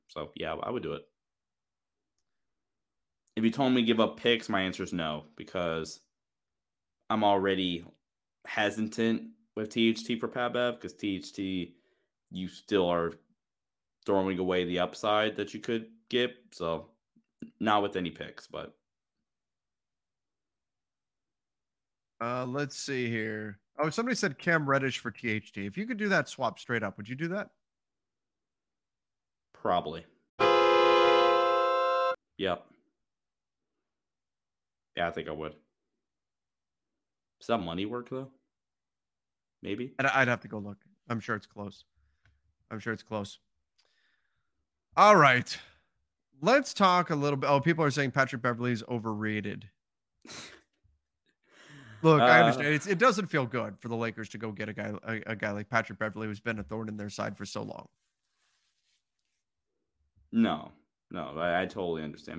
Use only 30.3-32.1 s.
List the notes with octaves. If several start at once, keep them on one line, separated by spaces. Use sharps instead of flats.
F4 G#4 B4 C5 F5 E6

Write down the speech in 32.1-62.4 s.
Yep. Yeah, I think I would. Does that money work though? Maybe. I'd, I'd have to go look. I'm sure it's close. I'm sure it's close. All right. Let's talk a little bit. Oh, people are saying Patrick Beverley is overrated. Look, I Uh, understand. It's, it doesn't feel good for the Lakers to go get a guy a, a guy like Patrick Beverley, who's been a thorn in their side for so long. No, no, I, I totally understand.